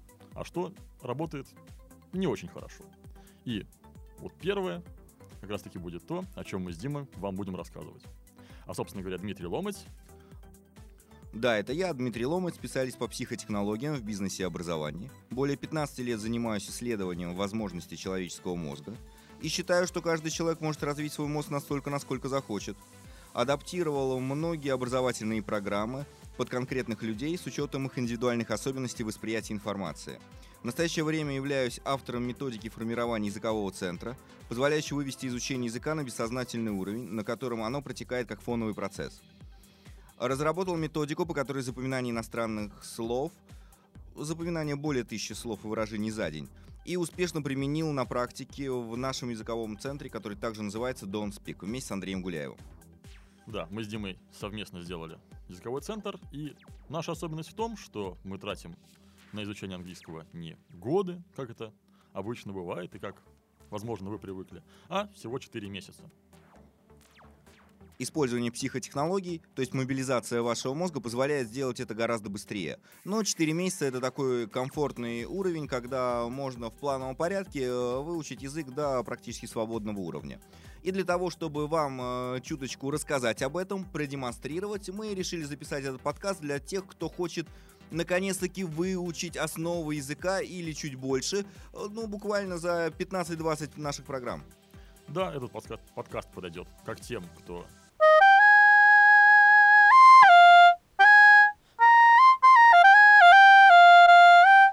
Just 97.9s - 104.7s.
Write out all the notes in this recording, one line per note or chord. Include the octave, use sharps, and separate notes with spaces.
D#5
G5
G#5
C6
G5
F5
G5
G#5
A#5
C6
C6
A#5
F5
G5
G#5
F5
G5
F5
F5
G5